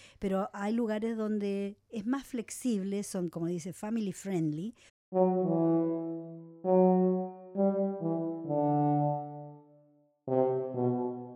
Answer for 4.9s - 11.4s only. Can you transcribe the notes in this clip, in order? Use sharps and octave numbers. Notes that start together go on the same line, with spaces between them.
F#3
E3
F#3
G3
E3
D3
C3
B2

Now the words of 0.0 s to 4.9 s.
pero hay lugares donde es más flexible, son como dice family friendly,